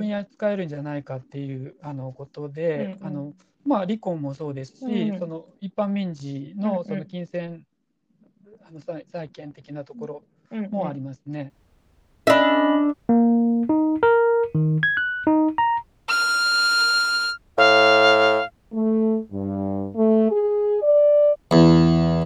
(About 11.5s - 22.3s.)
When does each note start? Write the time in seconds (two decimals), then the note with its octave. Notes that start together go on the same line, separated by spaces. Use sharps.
12.27 C#4 D4 D#5 E5 B5
13.09 A#3
13.69 D#4
14.03 A#4
14.55 D#3
14.83 G#6
14.97 F#6
15.27 D#4
15.58 A#5
16.09 F6
17.58 A2 F5
18.73 A3
19.32 G2
19.95 A3
20.31 G#4
20.82 D5
21.51 E2